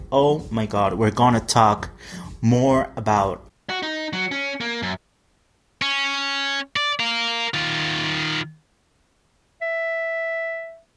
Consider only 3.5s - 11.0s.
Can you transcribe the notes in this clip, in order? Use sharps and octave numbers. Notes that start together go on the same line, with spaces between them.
F#4
D#4
F#3
C#4
A#3
F#2
C#4
D5
A#4 F5
D#3 F4
E5